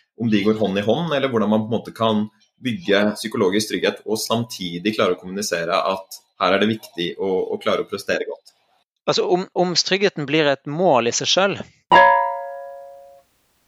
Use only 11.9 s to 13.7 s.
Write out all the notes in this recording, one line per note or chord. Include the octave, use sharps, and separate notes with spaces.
C#5 F5 A#5 B5